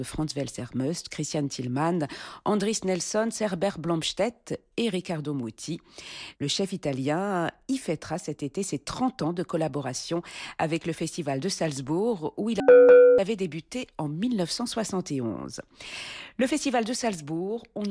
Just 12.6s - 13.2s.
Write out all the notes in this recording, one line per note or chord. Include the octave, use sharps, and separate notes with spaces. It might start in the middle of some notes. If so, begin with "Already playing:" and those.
Already playing: C#4
B4
B4